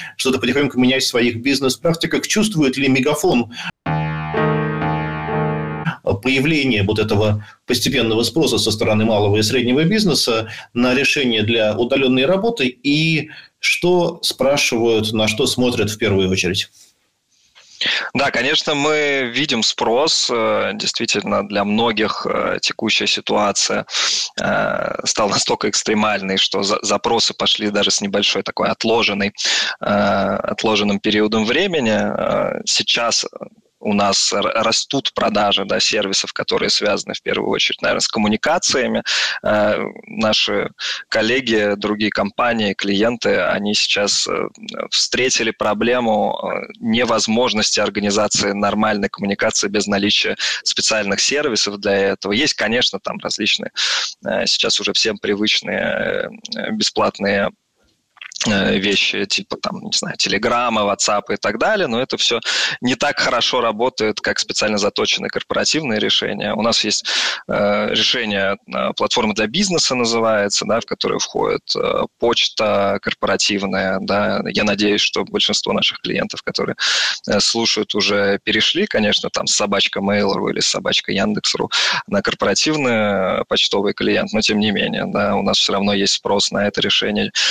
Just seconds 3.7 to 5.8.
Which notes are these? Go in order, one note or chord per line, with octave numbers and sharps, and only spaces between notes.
D#2
D#3 A3
D#2
D#3 A3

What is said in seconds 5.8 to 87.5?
появление вот этого постепенного спроса со стороны малого и среднего бизнеса на решение для удаленной работы и что спрашивают, на что смотрят в первую очередь? Да, конечно, мы видим спрос. Э, действительно, для многих э, текущая ситуация э, стала настолько экстремальной, что запросы пошли даже с небольшой такой отложенной, отложенным периодом времени. Сейчас у нас растут продажи да, сервисов, которые связаны в первую очередь, наверное, с коммуникациями. Наши коллеги, другие компании, клиенты, они сейчас встретили проблему невозможности организации нормальной коммуникации без наличия специальных сервисов для этого. Есть, конечно, там различные сейчас уже всем привычные бесплатные Э, вещи типа там, не знаю, Телеграма, WhatsApp и так далее, но это все не так хорошо работает, как специально заточенные корпоративные решения. У нас есть э, решение э, платформы для бизнеса называется, да, в которую входит э, почта корпоративная, да. Я надеюсь, что большинство наших клиентов, которые э, слушают, уже перешли, конечно, там с собачка Mail.ru или с собачка Яндекс.ру на корпоративный почтовый клиент, но тем не менее, да, у нас все равно есть спрос на это решение.